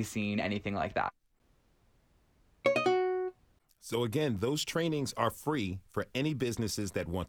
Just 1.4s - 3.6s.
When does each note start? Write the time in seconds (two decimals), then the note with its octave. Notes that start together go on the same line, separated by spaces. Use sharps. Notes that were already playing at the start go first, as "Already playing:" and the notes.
2.66 C#5
2.76 D#5
2.86 F#4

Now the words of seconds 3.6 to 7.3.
So again, those trainings are free for any businesses that want